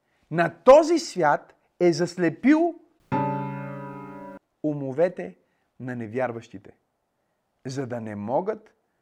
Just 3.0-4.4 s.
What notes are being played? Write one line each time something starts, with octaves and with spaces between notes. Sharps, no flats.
C#3 G3 D4 A5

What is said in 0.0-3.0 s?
на този свят е заслепил